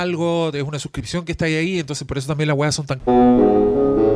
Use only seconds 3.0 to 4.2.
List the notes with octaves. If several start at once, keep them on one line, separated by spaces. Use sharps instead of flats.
B2
G#2
C#3
A2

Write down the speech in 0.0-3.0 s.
algo, es una suscripción que está ahí, entonces por eso también las weas son tan